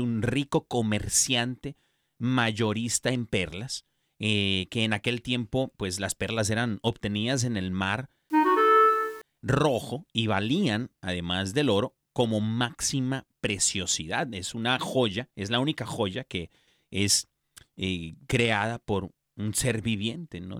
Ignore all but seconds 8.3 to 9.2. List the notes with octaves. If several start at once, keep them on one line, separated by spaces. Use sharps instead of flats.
D#4
F#4
A4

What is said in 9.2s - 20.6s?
rojo y valían, además del oro, como máxima preciosidad. Es una joya, es la única joya que es eh, creada por un ser viviente, ¿no?